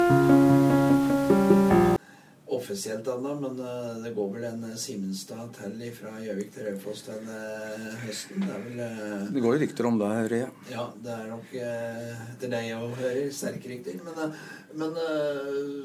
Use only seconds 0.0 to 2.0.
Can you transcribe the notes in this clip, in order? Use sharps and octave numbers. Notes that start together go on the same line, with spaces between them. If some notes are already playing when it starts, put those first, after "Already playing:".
Already playing: F4
C#3
C#4
C#3
C#4
C#4
C#4
G3
G3
A#1